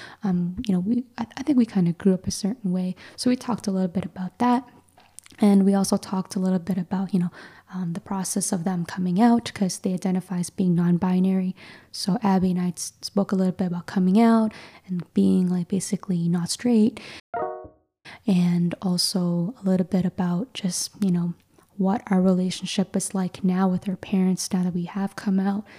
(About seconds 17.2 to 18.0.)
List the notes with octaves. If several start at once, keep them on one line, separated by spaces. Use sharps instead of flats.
F#4 A#4 D#5 F5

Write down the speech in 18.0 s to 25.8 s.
and also a little bit about just, you know, what our relationship is like now with our parents now that we have come out,